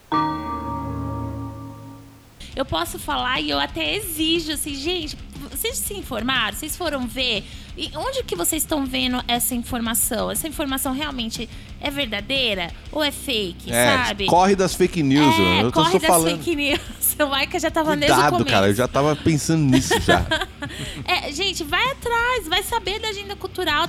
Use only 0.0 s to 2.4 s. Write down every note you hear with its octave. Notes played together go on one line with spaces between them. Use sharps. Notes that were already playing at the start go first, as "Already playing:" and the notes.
D#2 A2 D#3 C#4 A#5 D6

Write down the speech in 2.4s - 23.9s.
Eu posso falar e eu até exijo, assim, gente, vocês se informaram? Vocês foram ver? E onde que vocês estão vendo essa informação? Essa informação realmente é verdadeira ou é fake, É, sabe? corre das fake news, É, eu tô corre só das falando. fake news. O Maica já tava desde o Cuidado, começo. cara, eu já tava pensando nisso já. É, gente, vai atrás, vai saber da agenda cultural.